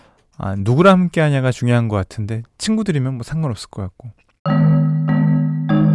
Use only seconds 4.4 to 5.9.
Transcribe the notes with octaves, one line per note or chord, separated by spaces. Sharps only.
D#3 G#3 B3
D#3 G#3 B3
D#3 G#3 D#4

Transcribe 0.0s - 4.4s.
아, 누구랑 함께 하냐가 중요한 것 같은데 친구들이면 뭐 상관없을 것 같고.